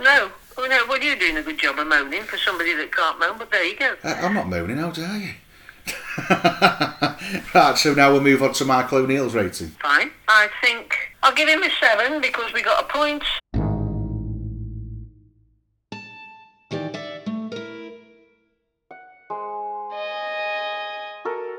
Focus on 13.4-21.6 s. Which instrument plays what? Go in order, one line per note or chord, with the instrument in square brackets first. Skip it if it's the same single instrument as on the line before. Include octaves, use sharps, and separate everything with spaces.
[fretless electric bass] A1 G#2 D#3
[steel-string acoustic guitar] A5
D#3 E3 G4 D5
D5 E5 F#5
A3
E4 A#4
[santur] F#5
G#3 C5
[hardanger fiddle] D#5 G#5
[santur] F#4 A4 A#4